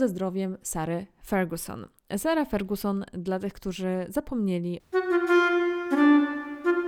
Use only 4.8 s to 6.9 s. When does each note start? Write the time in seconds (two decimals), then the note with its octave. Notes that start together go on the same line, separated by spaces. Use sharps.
4.93 F#4
5.10 F4
5.27 F4
5.91 C#4
5.96 D4
6.65 F4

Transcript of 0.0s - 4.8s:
ze zdrowiem Sary Ferguson? Sara Ferguson, dla tych, którzy zapomnieli